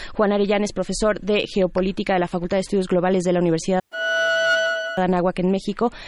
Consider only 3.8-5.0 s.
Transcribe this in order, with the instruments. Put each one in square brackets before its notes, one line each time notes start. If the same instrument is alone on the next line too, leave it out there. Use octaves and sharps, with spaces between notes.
[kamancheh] E5 F#6